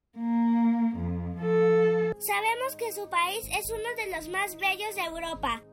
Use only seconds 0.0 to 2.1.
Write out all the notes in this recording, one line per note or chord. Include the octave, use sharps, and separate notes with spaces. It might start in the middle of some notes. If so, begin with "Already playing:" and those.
A#3
F2
F3 A4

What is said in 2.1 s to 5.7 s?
Sabemos que su país es uno de los más bellos de Europa.